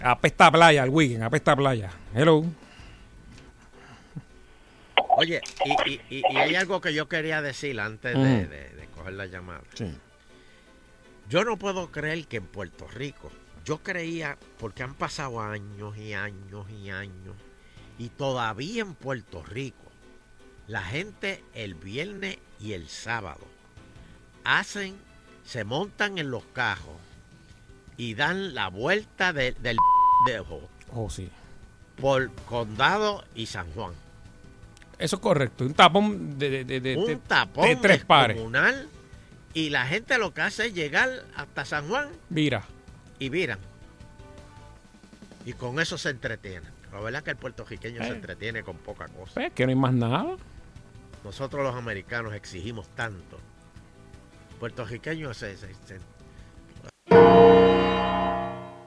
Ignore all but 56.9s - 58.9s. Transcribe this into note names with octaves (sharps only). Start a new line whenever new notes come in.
B1 F#2 C#4 F4 A#4 F#6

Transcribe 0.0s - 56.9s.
apesta playa, el weekend, apesta playa. Hello. Oye, y, y- y- y hay algo que yo quería decir antes de- de coger la llamada. Sí. Yo no puedo creer que en Puerto Rico, yo creía, porque han pasado años y años y años, y todavía en Puerto Rico, la gente el viernes y el sábado hacen, se montan en los cajos y dan la vuelta de- del dejo Oh, sí. por Condado y San Juan. Eso es correcto. Un tapón de, de, de- un tapón de tres pares. y la gente lo que hace es llegar hasta San Juan Mira. Y viran. Y con eso se entretienen. La verdad es que el puertorriqueño se Eh. entretiene con poca cosa. Pues que no hay más nada. Nosotros los americanos exigimos tanto. Puertorriqueño se, se, se-